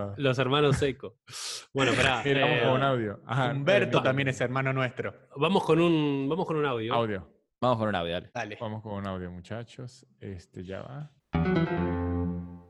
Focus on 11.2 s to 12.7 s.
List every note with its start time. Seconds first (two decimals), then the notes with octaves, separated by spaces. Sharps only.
11.35 E2
11.45 F#3
11.56 E3
11.67 F3
11.77 F2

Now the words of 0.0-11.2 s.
los hermanos Seco. Bueno, pará, vamos eh, con un audio. Ajá, Humberto eh, también es hermano nuestro. vamos con un, vamos con un audio. Audio. Vamos con un audio, dale. Dale. Vamos con un audio, muchachos. Este ya va.